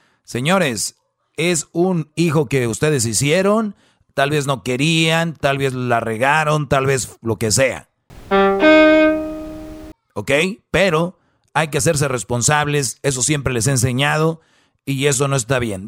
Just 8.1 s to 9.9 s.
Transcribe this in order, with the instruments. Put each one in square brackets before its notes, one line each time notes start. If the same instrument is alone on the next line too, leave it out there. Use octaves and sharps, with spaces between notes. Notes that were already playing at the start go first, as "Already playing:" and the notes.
[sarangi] G3
D#4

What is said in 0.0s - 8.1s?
Señores, es un hijo que ustedes hicieron tal vez no querían, tal vez la regaron, tal vez lo que sea,